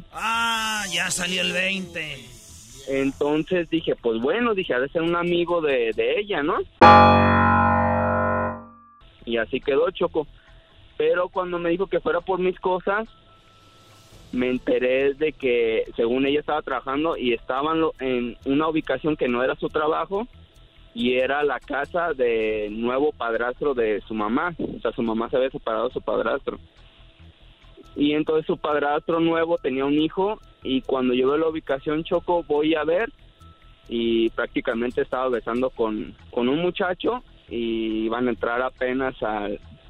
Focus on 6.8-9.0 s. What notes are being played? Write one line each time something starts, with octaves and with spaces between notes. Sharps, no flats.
F#1 G#5 D6